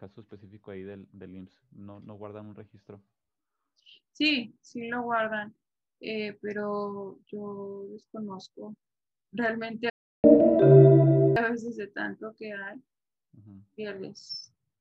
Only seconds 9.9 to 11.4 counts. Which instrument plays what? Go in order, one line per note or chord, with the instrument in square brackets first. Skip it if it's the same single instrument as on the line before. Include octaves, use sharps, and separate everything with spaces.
[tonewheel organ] A#3 D4 D#4
E4
[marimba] C#3 G4